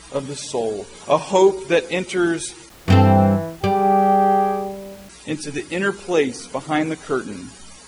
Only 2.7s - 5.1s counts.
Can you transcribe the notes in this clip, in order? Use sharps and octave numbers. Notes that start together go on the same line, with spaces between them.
G2 E3 C4 A4
G3 G4 G#4 G5